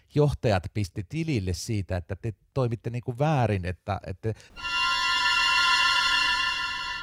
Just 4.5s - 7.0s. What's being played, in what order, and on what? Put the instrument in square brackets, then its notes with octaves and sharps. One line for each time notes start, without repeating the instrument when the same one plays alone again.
[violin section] B5 C6 F6 F#6 G#6 A6